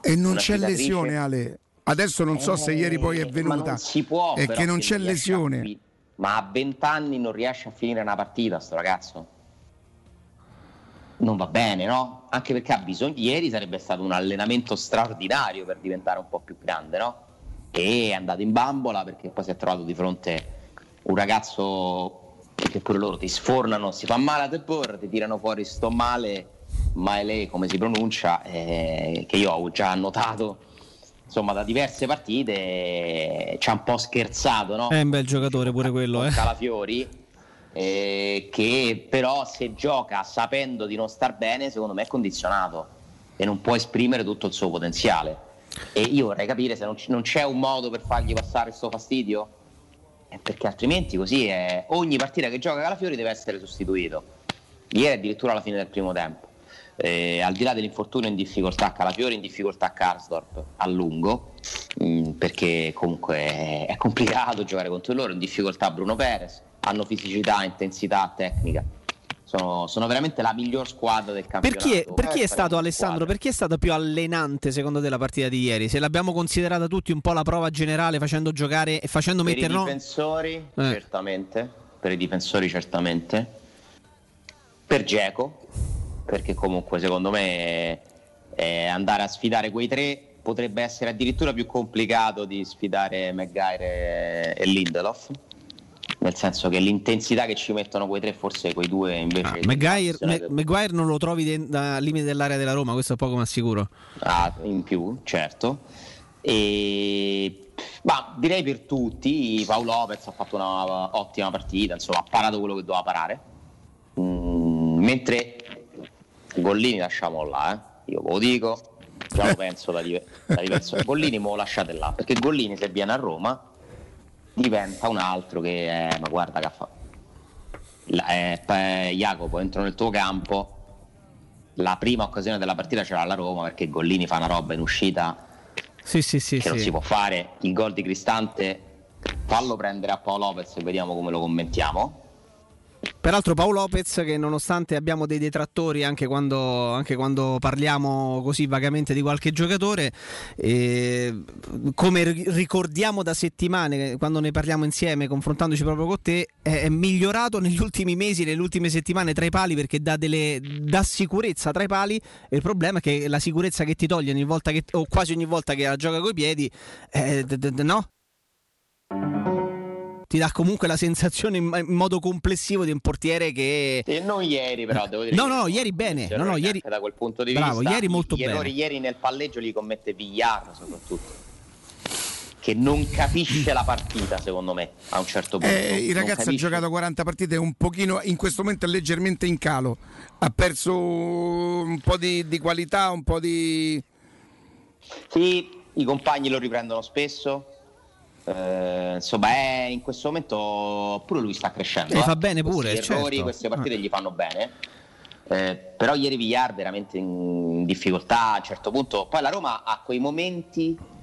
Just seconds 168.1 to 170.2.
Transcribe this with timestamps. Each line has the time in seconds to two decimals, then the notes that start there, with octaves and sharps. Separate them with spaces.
169.11 G2
169.22 D3
169.34 G#2
169.46 F#3
169.57 F#3